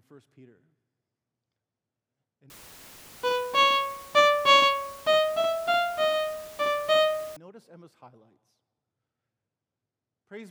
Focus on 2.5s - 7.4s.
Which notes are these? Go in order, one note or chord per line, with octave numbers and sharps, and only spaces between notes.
B4
C#5
D5
C#5
D#5
E5
F5
D#5
D5
D#5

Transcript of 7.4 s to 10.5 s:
notice Emma's highlights. Praise